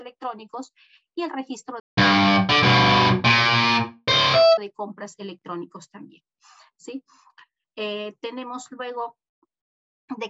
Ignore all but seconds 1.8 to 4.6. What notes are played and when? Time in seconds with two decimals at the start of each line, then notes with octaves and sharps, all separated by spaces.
1.98 G2
2.49 D3
2.63 G2 B2
3.24 A#2
4.08 C#2 C5
4.34 E5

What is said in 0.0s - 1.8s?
electrónicos y el registro